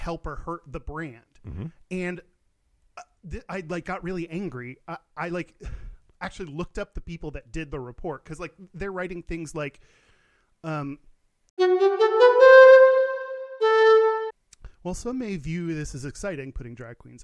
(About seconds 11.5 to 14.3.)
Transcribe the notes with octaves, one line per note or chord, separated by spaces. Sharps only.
F#4
G4
A4
B4
C5
A4